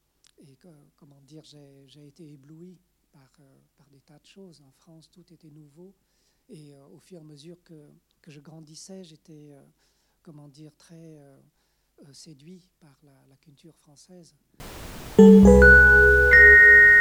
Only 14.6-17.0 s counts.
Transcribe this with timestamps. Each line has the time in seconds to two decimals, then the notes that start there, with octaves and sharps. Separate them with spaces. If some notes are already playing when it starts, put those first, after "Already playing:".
15.19 G3 A4
15.43 C2 G#4 B4
15.62 F#6
16.31 A#6 C7